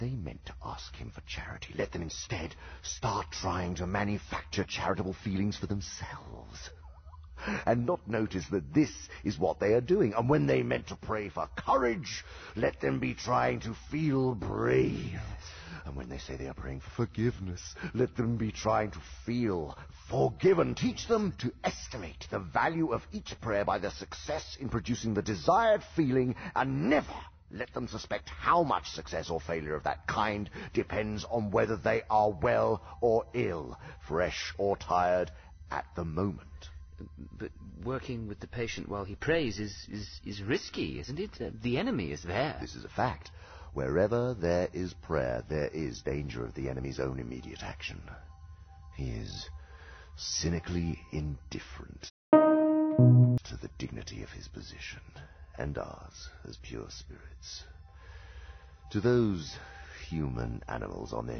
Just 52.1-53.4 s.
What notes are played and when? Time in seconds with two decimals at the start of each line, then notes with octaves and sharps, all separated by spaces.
52.33 D#4
52.99 B2